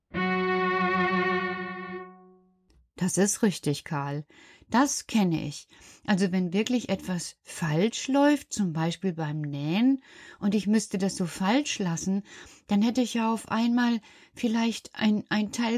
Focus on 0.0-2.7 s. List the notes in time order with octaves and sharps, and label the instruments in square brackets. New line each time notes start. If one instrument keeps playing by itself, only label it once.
[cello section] F#3 F#4